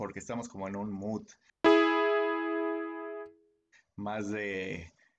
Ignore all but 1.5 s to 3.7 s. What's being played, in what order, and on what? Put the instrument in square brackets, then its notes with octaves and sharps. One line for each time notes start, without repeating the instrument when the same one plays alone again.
[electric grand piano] E4 G#4